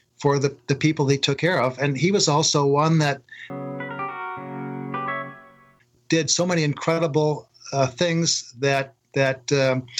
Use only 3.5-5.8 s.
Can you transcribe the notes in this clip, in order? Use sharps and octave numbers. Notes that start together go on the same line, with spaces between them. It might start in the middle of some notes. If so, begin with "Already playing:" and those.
Already playing: C#3 F#3 B3
B4
A#4
G4
F#4 A#4
C#3 F#3 A#3
G4 B4
C#5 E5